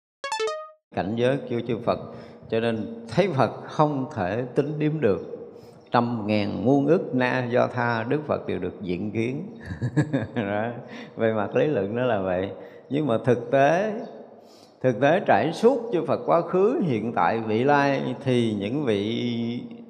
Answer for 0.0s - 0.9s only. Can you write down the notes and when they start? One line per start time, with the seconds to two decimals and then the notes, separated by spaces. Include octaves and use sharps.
0.24 C#5
0.32 A5
0.40 A4
0.47 D#5